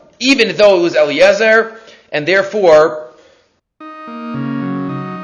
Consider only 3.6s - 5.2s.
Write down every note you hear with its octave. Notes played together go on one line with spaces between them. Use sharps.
D#4
A#3
C#3
F#3
D#4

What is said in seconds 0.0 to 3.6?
even though it was Eliezer, and therefore